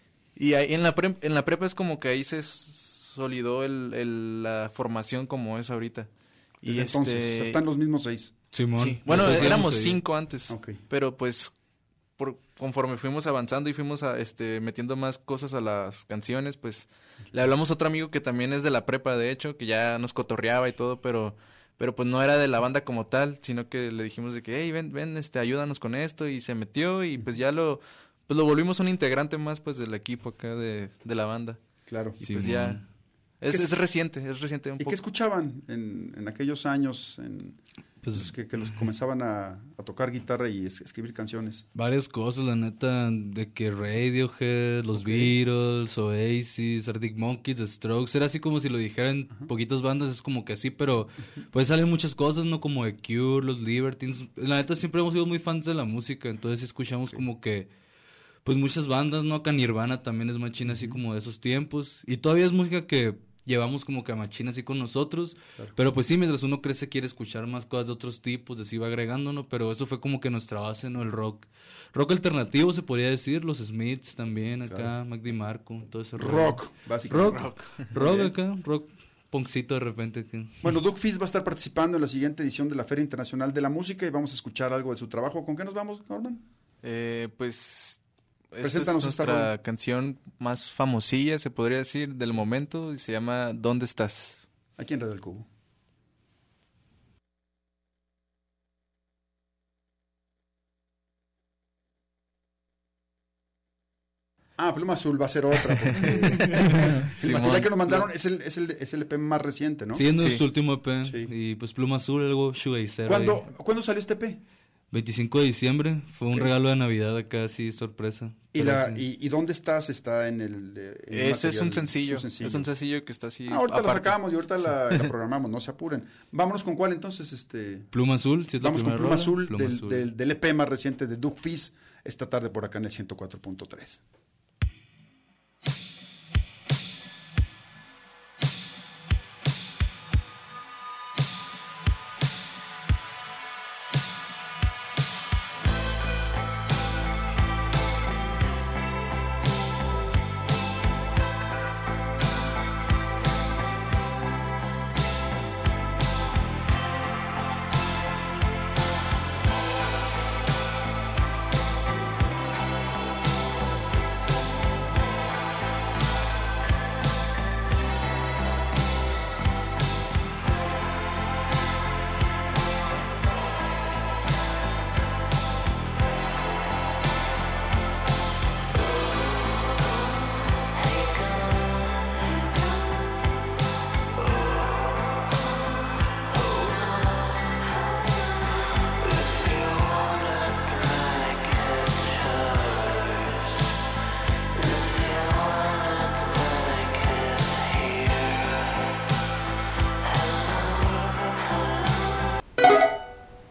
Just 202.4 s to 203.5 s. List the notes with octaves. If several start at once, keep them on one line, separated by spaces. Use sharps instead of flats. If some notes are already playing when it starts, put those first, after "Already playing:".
B4
F#5
G#4
E5
F#5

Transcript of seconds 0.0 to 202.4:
Y ahí en la, pre- en la prepa es como que ahí se solidó el, el- la formación como es ahorita. Y entonces, este- están los mismos seis. Simón. Sí. Bueno, éramos cinco antes. Pero pues por, conforme fuimos avanzando y fuimos a, este, metiendo más cosas a las canciones, pues le hablamos a otro amigo que también es de la prepa, de hecho, que ya nos cotorreaba y todo, pero, pero pues no era de la banda como tal, sino que le dijimos de que, hey, ven, ven, este, ayúdanos con esto, y se metió, y pues ya lo, pues lo volvimos un integrante más, pues, del equipo acá de, de la banda. Claro. Y pues Simón. ya, Es, ¿Qué es reciente, es reciente un ¿Y poco. qué escuchaban en, en aquellos años en, Pues- los que, que los comenzaban a, a tocar guitarra y es- escribir canciones? Varias cosas, la neta, de que Radiohead, los Ok. Beatles, Oasis, Arctic Monkeys, The Strokes, era así como si lo dijeran poquitas bandas, es como que así, pero pues salen muchas cosas, ¿no? Como The Cure, los Libertines, la neta siempre hemos sido muy fans de la música, entonces escuchamos como que, pues muchas bandas, ¿no? Acá Nirvana también es machina así como de esos tiempos, y todavía es música que llevamos como que a machina así con nosotros, pero pues sí, mientras uno crece quiere escuchar más cosas de otros tipos, así va agregando, ¿no? Pero eso fue como que nuestra base, ¿no? El rock. Rock alternativo se podría decir, los Smiths también acá, Claro. Mac DiMarco, todo ese rollo. Rock, básicamente. Rock. Rock bien. acá, rock punkcito de repente. Que... Bueno, Doug Fizz va a estar participando en la siguiente edición de la Feria Internacional de la Música y vamos a escuchar algo de su trabajo. ¿Con qué nos vamos, Norman? Eh, pues esta es Preséntanos esta nuestra rola. canción más famosilla, se podría decir, del momento, y se llama ¿Dónde estás? Aquí en Radio del Cubo. Ah, Pluma Azul va a ser otra. Porque el material que nos mandaron es el, es, el, es el EP más reciente, ¿no? Sí. su último EP. Sí. Y pues Pluma Azul, algo shoegazer. ¿Cuándo. ¿Cuándo salió este EP? 25 de diciembre. Fue un regalo de Navidad acá, así, sorpresa. ¿Y, la, sí. y, y dónde estás? Está en el. en Ese es un sencillo, es es un sencillo que está así. Ah, ahorita la aparte. sacamos y ahorita la, la programamos, no se apuren. Vámonos con cuál entonces, este. Pluma Azul, si es la Vamos con Pluma rola, Azul, Pluma del, Azul. Del, del EP más reciente de Doug Fizz, esta tarde por acá en el 104.3.